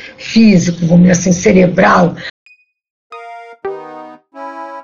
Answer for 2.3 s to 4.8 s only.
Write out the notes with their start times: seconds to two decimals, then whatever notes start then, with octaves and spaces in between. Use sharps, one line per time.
2.46 D#7
3.12 A#4 F5 D#6
3.65 D#3 B3 D#4 G4
4.34 C#4 E4